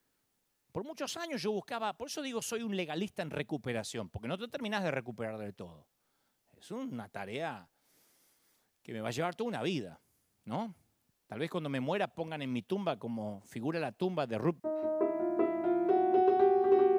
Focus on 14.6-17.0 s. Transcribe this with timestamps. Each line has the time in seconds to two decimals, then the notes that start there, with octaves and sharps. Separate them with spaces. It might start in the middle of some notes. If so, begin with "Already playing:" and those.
14.64 D#4
14.83 D#4
15.01 E4
15.20 F4
15.39 E4
15.64 F4
15.89 F#4
16.14 F#4
16.28 F#4
16.39 G4
16.64 G4
16.72 F#4
16.79 G4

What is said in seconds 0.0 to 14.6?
Por muchos años yo buscaba, por eso digo soy un legalista en recuperación, porque no te terminas de recuperar del todo. Es una tarea que me va a llevar toda una vida, ¿no? Tal vez cuando me muera pongan en mi tumba como figura la tumba de Ruth